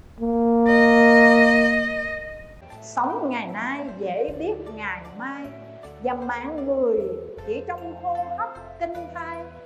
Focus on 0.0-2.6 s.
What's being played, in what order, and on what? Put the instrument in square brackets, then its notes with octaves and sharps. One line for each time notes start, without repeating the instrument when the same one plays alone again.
[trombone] A#3
[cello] D#5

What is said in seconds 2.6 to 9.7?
sống ngày nay dễ biết ngày mai. Và mạng người chỉ trong hô hấp kinh thai